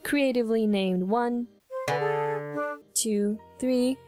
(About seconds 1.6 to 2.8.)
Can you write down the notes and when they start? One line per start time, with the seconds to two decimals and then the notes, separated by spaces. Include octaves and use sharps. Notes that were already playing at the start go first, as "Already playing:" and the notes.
1.71 C5
1.88 D3 B4 G#5
1.99 G#4 A4
2.53 D4